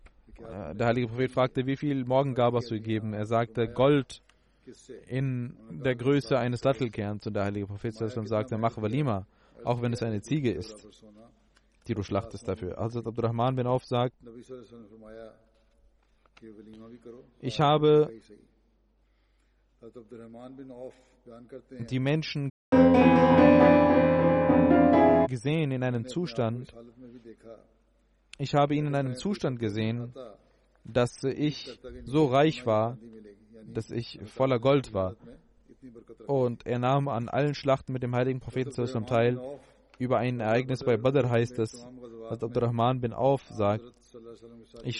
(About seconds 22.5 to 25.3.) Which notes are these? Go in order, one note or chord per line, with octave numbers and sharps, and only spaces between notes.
F2 C4
B3
E3
C4
F2
B3 D4
E3 B3 D4
E3 C4
E3 C4
F2 B3 D4
D4 F4
F2
E4 G#4
E3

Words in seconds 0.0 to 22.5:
Äh, der heilige Prophet fragte, wie viel Morgengabe hast du gegeben? Er sagte, Gold in der Größe eines Dattelkerns. Und der heilige Prophet sagte, mach Walima auch wenn es eine Ziege ist, die du schlachtest dafür. Also Abdurrahman bin Auf sagt, ich habe die Menschen